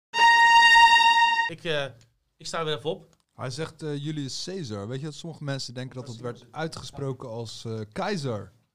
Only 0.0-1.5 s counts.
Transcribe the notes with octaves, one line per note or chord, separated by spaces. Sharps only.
A#5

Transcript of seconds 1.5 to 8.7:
Ik, eh, ik sta weer even op. Hij zegt eh, Julius Caesar. Weet je dat sommige mensen denken dat het werd uitgesproken als eh, keizer?